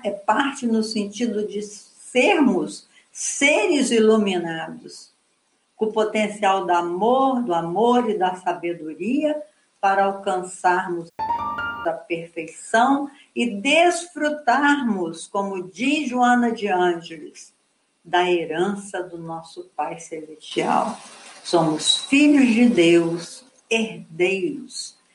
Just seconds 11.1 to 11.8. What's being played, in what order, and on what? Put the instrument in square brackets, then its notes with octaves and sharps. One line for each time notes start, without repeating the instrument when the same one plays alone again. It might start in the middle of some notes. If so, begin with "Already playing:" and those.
[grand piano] A5
A#5
D6
F6